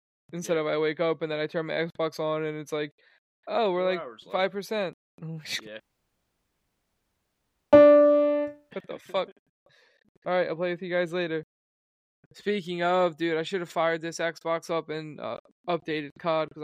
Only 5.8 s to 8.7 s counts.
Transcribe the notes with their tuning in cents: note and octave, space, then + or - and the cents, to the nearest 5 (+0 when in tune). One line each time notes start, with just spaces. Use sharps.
D4 -5